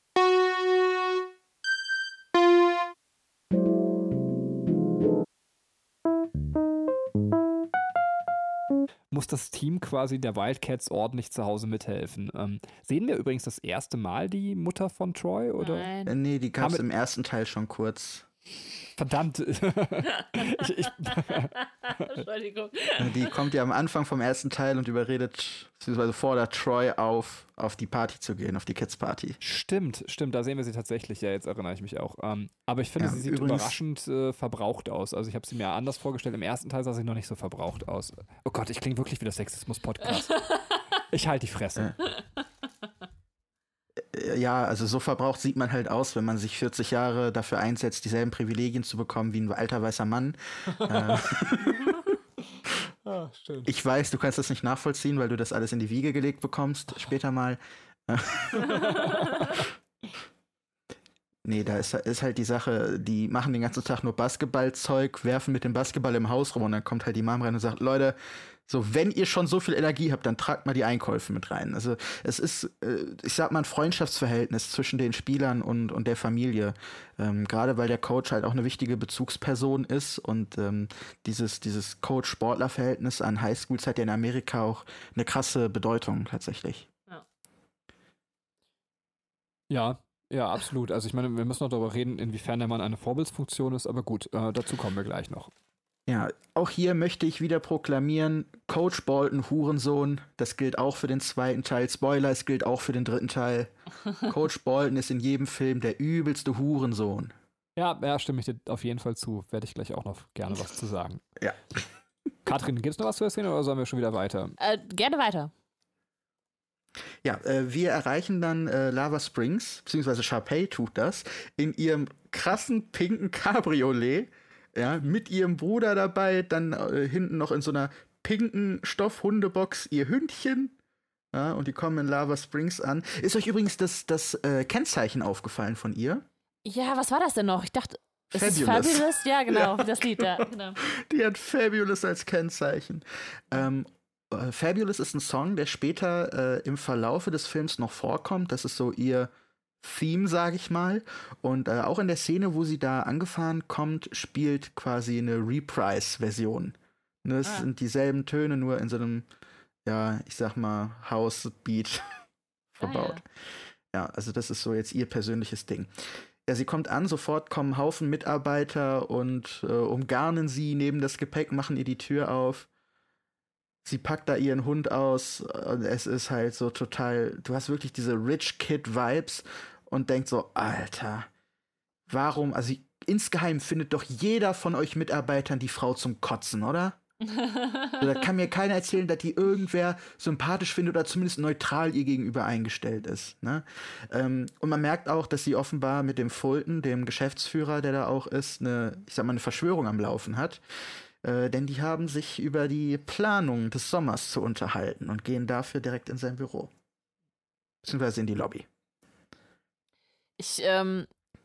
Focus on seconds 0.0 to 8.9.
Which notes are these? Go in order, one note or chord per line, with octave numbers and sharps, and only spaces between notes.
F#4
G6
F4
F#3 G#3 E4 C5 D5
E4
C3
B3
E3 F3 G#3 C4 D#4 F4
D4 D#4 G#4 A4 B4
E4
D2
D#4
C5
G#2
E4
F#5
F5
F5
C#4